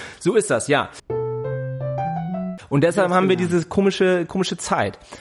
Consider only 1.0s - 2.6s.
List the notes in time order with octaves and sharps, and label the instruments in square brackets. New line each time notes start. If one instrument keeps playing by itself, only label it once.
[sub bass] B2 [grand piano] A4
[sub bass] C3 [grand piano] C5
[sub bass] C3 [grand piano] D5
[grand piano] G5
[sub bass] E3
[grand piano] F#5
[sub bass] F#3
[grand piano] E5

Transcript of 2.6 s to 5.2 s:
Und deshalb haben wir genau. diese komische, komische Zeit.